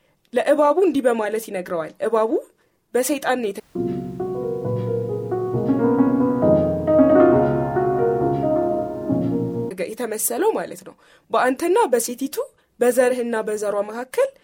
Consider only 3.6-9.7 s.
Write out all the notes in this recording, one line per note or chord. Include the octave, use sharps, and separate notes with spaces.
C#2 B2 F#3 F4
F#4
B4
A#4
A#1 A#2 F#3 B4
A#4
G#4
F#4
B1 B2 G#3 A#3
C#4
A#3
B3
C#4
B3
F2 D#3 G#3 D#4
D#4
C#4
D#4
F#4
F4
C#2 B2 G#3
F#4
A#4
C#2 C#3 G#3 F4
D#4
F4
D#4
D#4
B1 A#2 F3 C#4
A#3
A#3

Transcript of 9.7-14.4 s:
የተመሰለው ማለት ነው። በአንተና በሴቲቱ በዘርህና በዘሯ መካከል